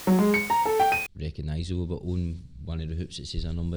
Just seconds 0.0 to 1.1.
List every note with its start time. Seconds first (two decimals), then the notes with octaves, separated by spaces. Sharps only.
0.07 F#3
0.19 G#3
0.34 C#7
0.50 A#5
0.65 A4
0.80 G5
0.92 D#7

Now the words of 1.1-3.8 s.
recognisable, but on one of the hoops it says a number